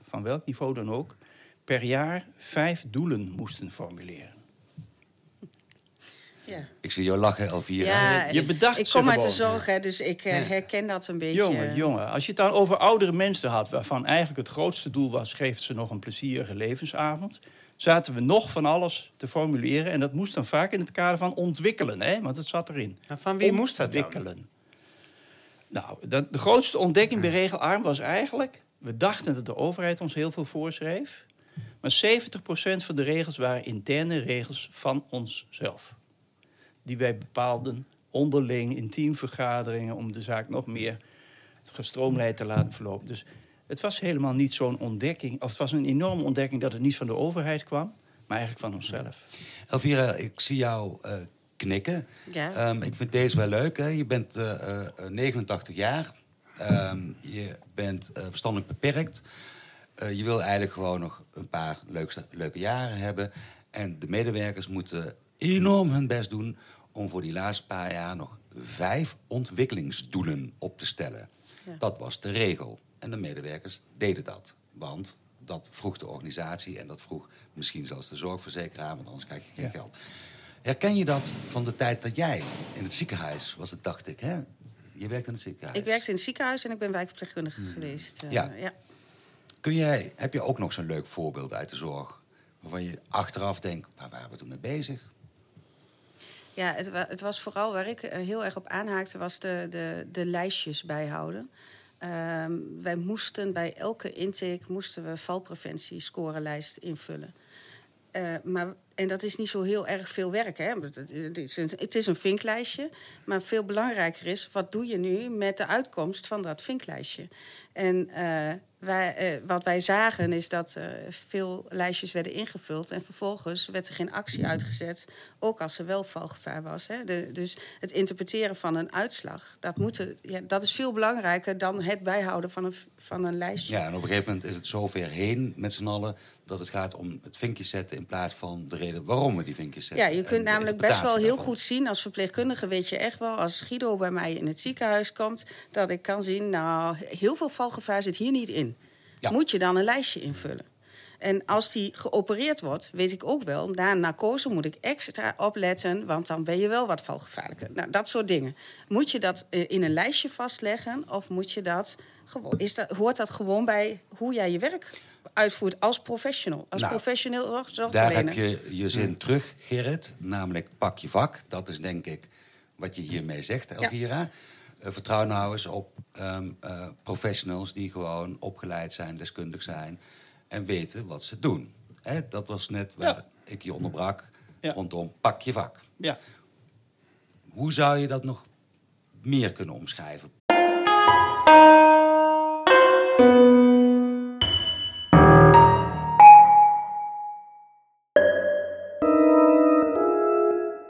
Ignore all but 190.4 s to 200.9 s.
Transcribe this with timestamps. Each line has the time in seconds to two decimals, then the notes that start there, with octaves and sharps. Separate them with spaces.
190.50 F4
190.87 G#4
191.08 B5
191.47 D#4
192.67 F#4 C5
193.19 B3
194.41 F#7
195.13 D#1
195.54 A#5
196.20 G#5
198.16 D5
199.02 D4 D#4 A#4 B4 D#5 E5
199.96 F4 G#4 E5